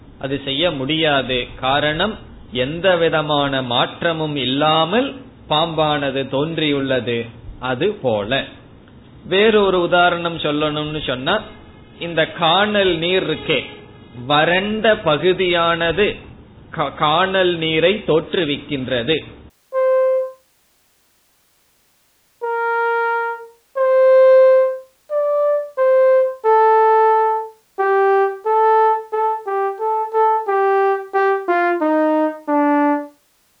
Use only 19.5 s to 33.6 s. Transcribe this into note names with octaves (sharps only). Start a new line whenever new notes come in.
C5
A#4
C5
D5
C5
A4
G4
A4
A4
G4
A4
A4
G4
G4
F4
D#4
D4